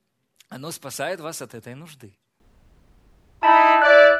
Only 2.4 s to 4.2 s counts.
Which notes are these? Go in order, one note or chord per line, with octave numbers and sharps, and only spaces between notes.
D#4 E4 A5 B5
E4 D5 F#6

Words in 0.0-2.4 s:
Оно спасает вас от этой нужды.